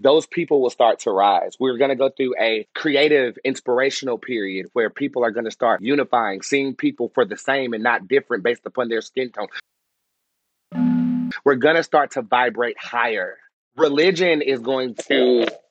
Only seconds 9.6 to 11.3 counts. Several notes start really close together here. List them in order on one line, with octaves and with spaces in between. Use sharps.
F3 B3 G#3